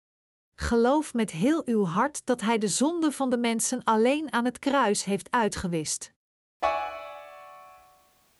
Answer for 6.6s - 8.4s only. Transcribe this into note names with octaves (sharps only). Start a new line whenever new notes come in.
D5 E5 F#5 G#5 C#6